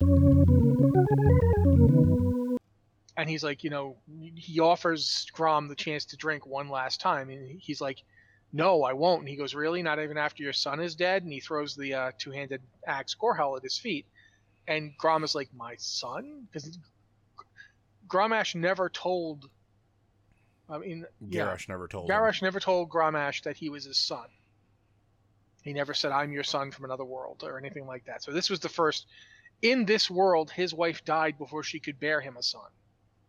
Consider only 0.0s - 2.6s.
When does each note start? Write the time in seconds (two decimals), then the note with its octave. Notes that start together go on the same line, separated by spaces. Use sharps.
0.01 F2 C#4
0.17 C#3
0.32 F2
0.48 C#3 B3
0.60 C#3 A#3
0.71 B3
0.79 C#3 C#4
0.95 C#3 F#4
1.06 G#4
1.10 C#3
1.18 G#4
1.26 F2 B4
1.41 F2 A#4
1.53 F2 G#4
1.65 C#4
1.73 C#3 A#3
1.88 D#3 B3
2.04 F#2
2.19 F#2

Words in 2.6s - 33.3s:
And he's like, you know, he offers Grom the chance to drink one last time, and he's like, no, I won't. And he goes, really? Not even after your son is dead? And he throws the uh, two-handed axe Gorehowl at his feet. And Grom is like, my son? Because Grommash never told. I mean, yeah, never told. him. Garrosh never told Grommash that he was his son. He never said, I'm your son from another world or anything like that. So this was the first. In this world, his wife died before she could bear him a son.